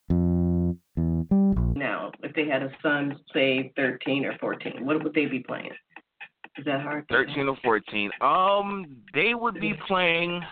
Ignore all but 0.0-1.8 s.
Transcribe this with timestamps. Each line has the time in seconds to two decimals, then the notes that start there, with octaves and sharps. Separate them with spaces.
0.10 F2
0.97 E2
1.31 G3
1.52 E1 A#1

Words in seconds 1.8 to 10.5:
now if they had a son, say thirteen or fourteen? What would they be playing? Is that hard? 13 or 14. Um, they would be playing.